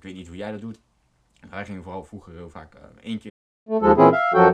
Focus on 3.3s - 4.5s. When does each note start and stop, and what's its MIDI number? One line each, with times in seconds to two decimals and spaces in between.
3.69 3.77 57
3.82 3.91 39
3.82 3.91 53
3.82 3.91 56
3.82 3.91 69
3.97 4.09 46
3.97 4.09 52
3.97 4.09 60
3.97 4.09 61
3.97 4.09 64
3.97 4.09 68
4.12 4.32 76
4.12 4.32 77
4.34 4.48 42
4.34 4.48 53
4.34 4.48 54
4.34 4.48 66
4.34 4.48 69
4.34 4.48 79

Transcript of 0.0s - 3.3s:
weet niet hoe jij dat doet. Wij gingen vooral vroeger heel vaak, uh, één, keer